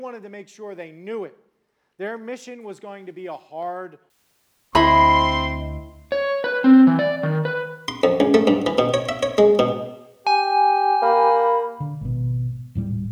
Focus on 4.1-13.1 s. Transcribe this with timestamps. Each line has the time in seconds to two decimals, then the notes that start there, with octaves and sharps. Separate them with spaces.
4.75 D2 C4 E4 D#5 B5 C6
6.12 C#5
6.44 B4
6.64 C4
6.87 E3
6.99 D5
7.23 D#3
7.45 B4
7.88 C6
8.04 F2
8.20 C#2
8.34 A3
8.47 G2
8.66 E3
8.78 B2
8.94 C#5
9.09 E5
9.23 C#5
9.38 G#3
9.59 B2
10.27 G4 G#5
11.02 A#3 B5
11.80 D3
12.01 G#1 B2
12.75 D#1 A2 G3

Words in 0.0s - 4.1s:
wanted to make sure they knew it. Their mission was going to be a hard